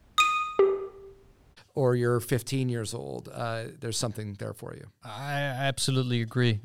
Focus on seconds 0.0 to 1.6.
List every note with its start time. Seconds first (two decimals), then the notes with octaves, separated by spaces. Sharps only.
0.18 D#6 D#7
0.59 G4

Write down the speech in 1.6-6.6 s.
or you're 15 years old. Uh, there's something there for you. I absolutely agree.